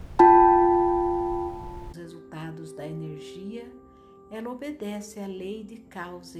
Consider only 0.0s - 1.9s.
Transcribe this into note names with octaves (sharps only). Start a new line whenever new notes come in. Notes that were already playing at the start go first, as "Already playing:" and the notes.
F4 G5 A5 B5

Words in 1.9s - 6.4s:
resultados da energia, ela obedece à lei de causa